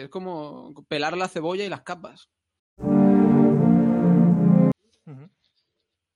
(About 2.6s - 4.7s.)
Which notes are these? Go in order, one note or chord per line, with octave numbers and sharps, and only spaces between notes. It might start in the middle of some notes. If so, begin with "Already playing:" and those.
D3 G3 A#3
D3 F3 A#3
D3 F3 G#3 C4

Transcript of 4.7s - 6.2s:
Uh -huh.